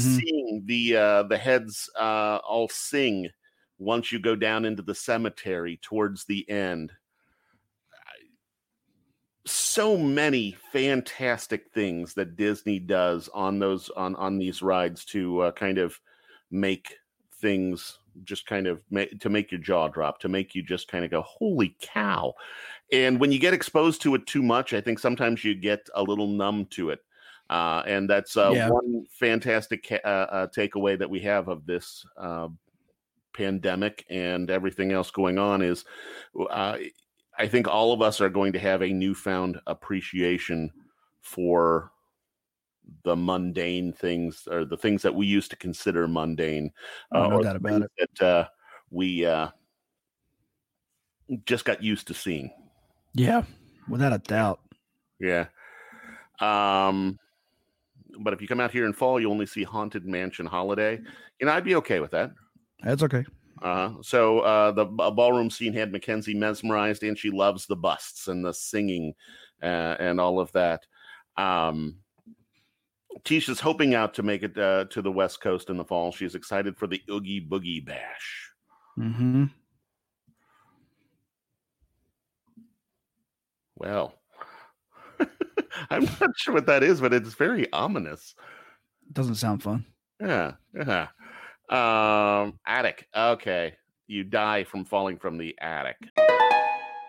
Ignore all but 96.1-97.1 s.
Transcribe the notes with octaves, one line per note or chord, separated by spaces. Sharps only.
D#5
B4
A5
G#5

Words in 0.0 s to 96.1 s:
Seeing the uh, the heads uh, all sing once you go down into the cemetery towards the end. So many fantastic things that Disney does on those on on these rides to uh, kind of make things just kind of ma- to make your jaw drop to make you just kind of go holy cow and when you get exposed to it too much i think sometimes you get a little numb to it uh, and that's uh, Yeah. one fantastic ca- uh, uh, takeaway that we have of this uh, pandemic and everything else going on is uh, i think all of us are going to have a newfound appreciation for the mundane things or the things that we used to consider mundane Oh, no or doubt about things that uh, we uh, just got used to seeing yeah, without a doubt. yeah um but if you come out here in fall you only see haunted mansion holiday you know i'd be okay with that That's okay. Uh, so uh, the b- ballroom scene had Mackenzie mesmerized, and she loves the busts and the singing uh, and all of that. Um, Tisha's hoping out to make it uh, to the West Coast in the fall. She's excited for the Oogie Boogie Bash. Mm-hmm. Well, I'm not sure what that is, but it's very ominous. Doesn't sound fun. Yeah, yeah. Um, attic. Okay, you die from falling from the attic.